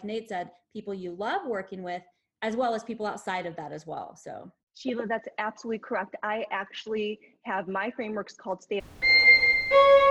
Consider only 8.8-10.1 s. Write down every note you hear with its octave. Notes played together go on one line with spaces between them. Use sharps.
C7
C#5